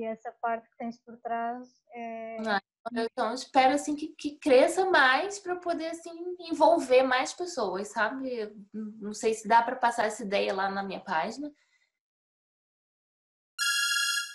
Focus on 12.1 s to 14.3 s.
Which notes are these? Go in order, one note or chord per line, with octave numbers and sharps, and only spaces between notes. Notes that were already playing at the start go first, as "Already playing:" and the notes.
F6 G#6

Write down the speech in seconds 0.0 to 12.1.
E essa parte que tens por trás é. Ah, então, espero assim que, que cresça mais para poder assim envolver mais pessoas, sabe? Não sei se dá para passar essa ideia lá na minha página,